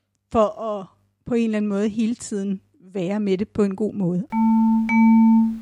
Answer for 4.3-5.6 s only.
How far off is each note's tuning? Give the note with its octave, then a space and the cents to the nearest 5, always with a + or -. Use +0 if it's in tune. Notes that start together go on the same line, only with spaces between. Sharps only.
A3 +25
A3 +35